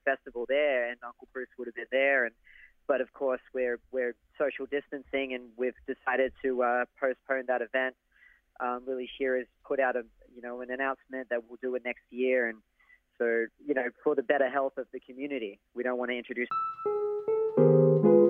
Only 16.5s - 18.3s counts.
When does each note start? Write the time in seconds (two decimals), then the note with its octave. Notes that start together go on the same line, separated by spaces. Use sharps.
16.51 E6
16.86 G#4
17.28 A4
17.57 D#3 B3 G4 G#4 A#4 C5
18.03 G#3 F4 G#4 B4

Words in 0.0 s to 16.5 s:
festival there, and Uncle Bruce would have been there, and but of course we're we're social distancing, and we've decided to uh, postpone that event. Um, Lily Shear has put out a you know an announcement that we'll do it next year, and so you know for the better health of the community, we don't want to introduce